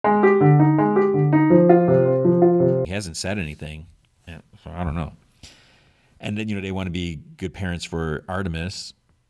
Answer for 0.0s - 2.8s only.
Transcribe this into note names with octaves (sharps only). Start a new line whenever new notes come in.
G#3
G4
D3
D#4
G#3
G4
D3
D#4
F3
F4
C3
C4
F3
F4
C3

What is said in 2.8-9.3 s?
He hasn't said anything. So i don't know. And then you know they want to be good parents for artemis.